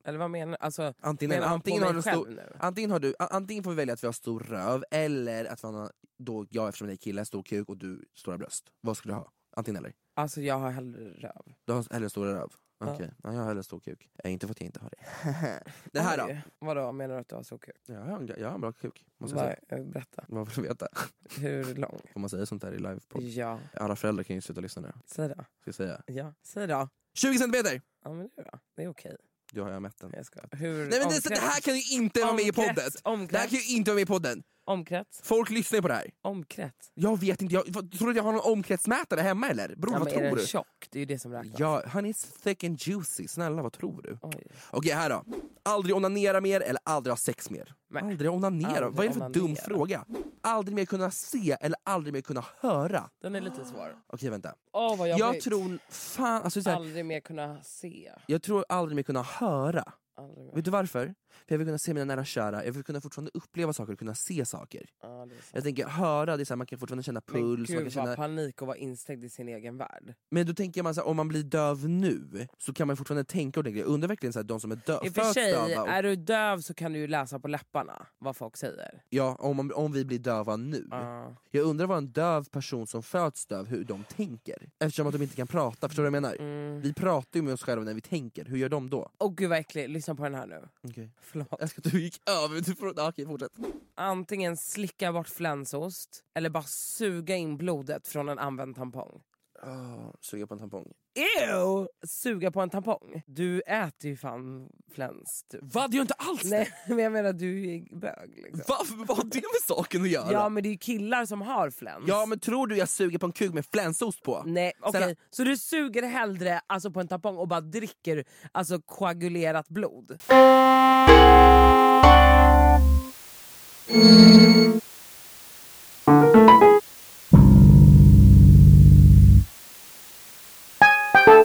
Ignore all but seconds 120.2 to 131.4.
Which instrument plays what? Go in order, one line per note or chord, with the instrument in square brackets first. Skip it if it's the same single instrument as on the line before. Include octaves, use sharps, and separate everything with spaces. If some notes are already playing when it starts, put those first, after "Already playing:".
[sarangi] C4 [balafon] C5
[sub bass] C2 [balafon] E4 A#4 C6 [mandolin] G#4 F#5
[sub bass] C#2 [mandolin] D4 F#5 C#6
[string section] F3 A3 A#3 C#7
[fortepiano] D3
A#4
A3
B5
G#4
[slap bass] G1 C2 D3 F3
[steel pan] G#5
G5
A4